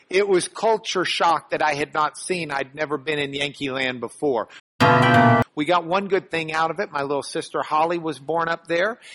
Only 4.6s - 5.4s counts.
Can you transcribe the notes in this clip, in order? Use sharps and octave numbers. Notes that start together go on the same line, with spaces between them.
B2 D3 F4 E5
E5 G5 B5
A#2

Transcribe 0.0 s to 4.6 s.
It was culture shock that I had not seen. I'd never been in Yankee land before.